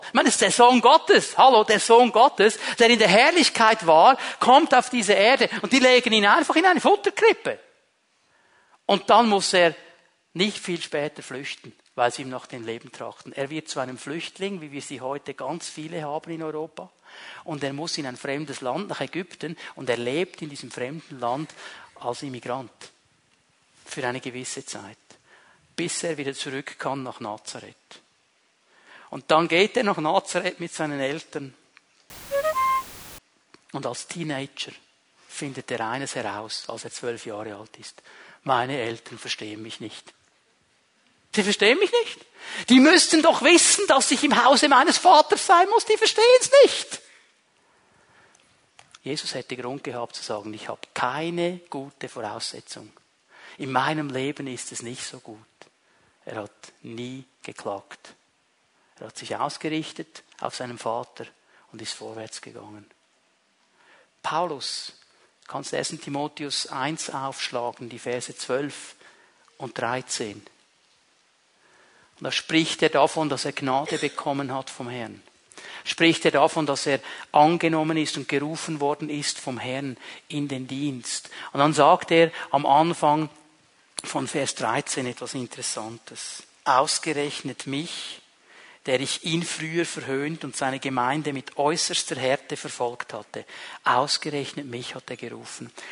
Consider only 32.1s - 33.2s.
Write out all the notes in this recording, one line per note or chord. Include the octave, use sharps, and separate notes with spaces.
C#5
D#5
C6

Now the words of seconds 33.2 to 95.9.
Und als Teenager findet er eines heraus, als er zwölf Jahre alt ist. Meine Eltern verstehen mich nicht. Sie verstehen mich nicht. Die müssten doch wissen, dass ich im Hause meines Vaters sein muss. Die verstehen es nicht. Jesus hätte Grund gehabt zu sagen, ich habe keine gute Voraussetzung. In meinem Leben ist es nicht so gut. Er hat nie geklagt. Er hat sich ausgerichtet auf seinen Vater und ist vorwärts gegangen. Paulus, du kannst 1. Timotheus 1 aufschlagen, die Verse 12 und 13. Und da spricht er davon, dass er Gnade bekommen hat vom Herrn. Spricht er davon, dass er angenommen ist und gerufen worden ist vom Herrn in den Dienst. Und dann sagt er am Anfang von Vers 13 etwas Interessantes. Ausgerechnet mich, der ich ihn früher verhöhnt und seine Gemeinde mit äußerster Härte verfolgt hatte. Ausgerechnet mich hat er gerufen.